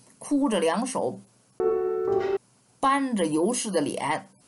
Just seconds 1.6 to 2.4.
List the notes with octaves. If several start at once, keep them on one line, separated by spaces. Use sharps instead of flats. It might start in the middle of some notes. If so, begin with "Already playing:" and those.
Already playing: F#4 A4
G4